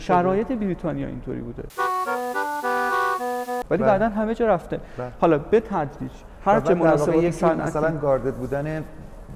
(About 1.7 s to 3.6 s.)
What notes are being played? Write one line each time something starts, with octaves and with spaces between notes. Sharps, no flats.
F#4 G4 B4
B3 A#4 C#5
D4 G4 B4
B3 G4 B4
F#4
B3
B3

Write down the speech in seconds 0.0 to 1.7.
شرایط بریتانیا اینطوری بوده.